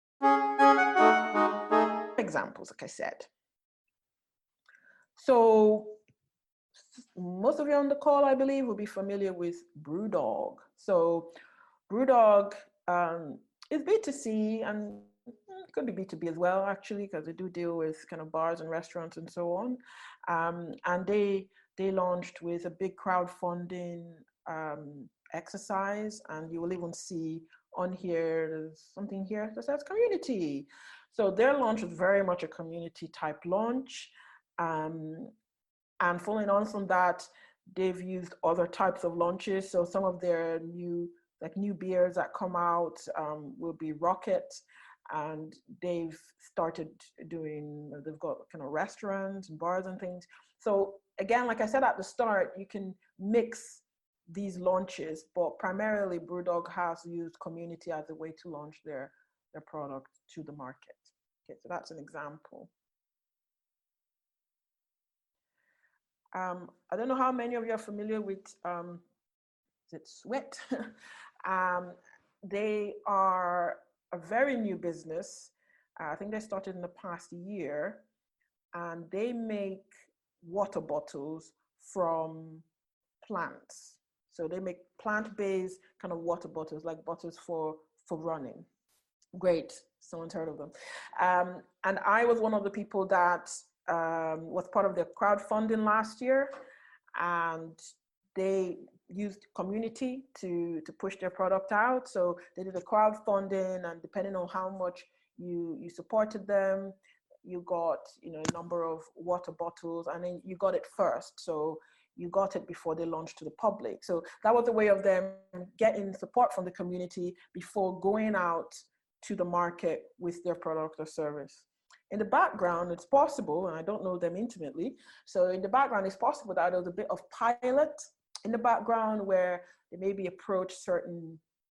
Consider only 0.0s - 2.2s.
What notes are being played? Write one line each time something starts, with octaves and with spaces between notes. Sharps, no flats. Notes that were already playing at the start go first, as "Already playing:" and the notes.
C#4 G#4
C#4 G#4 G#5
F#5
A3 D#4 F#4 F#5
G#3 D#4 F#4
A3 D#4 G#4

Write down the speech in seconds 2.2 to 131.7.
examples, like I said. So, most of you on the call, I believe, will be familiar with Brewdog. So, Brewdog um, is B2C and it could be B2B as well, actually, because they do deal with kind of bars and restaurants and so on. Um, and they they launched with a big crowdfunding um, exercise, and you will even see on here there's something here that says community. So their launch was very much a community type launch. Um, and following on from that, they've used other types of launches. So some of their new like new beers that come out um, will be Rocket and they've started doing they've got kind of restaurants and bars and things. So again like i said at the start you can mix these launches but primarily brewdog has used community as a way to launch their their product to the market. Okay so that's an example. Um, i don't know how many of you are familiar with um, is it sweat? Um, they are a very new business. Uh, I think they started in the past year, and they make water bottles from plants. So they make plant-based kind of water bottles, like bottles for for running. Great, someone's heard of them. Um, and I was one of the people that um, was part of the crowdfunding last year, and they used community to to push their product out. So they did a crowdfunding, and depending on how much you you supported them, you got you know a number of water bottles, and then you got it first. So you got it before they launched to the public. So that was a way of them getting support from the community before going out to the market with their product or service. In the background, it's possible, and I don't know them intimately. So in the background, it's possible that there was a bit of pilot in the background where they maybe approach certain